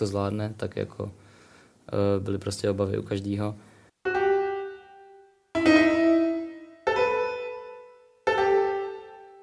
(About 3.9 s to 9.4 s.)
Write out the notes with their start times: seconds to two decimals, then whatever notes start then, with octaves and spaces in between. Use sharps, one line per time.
4.05 F#4
4.15 G4
5.55 E4
5.66 D#4
5.76 E4
6.87 A4
6.96 B4
8.27 A4
8.38 G4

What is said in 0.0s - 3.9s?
to zvládne, tak jako byly prostě obavy u každého.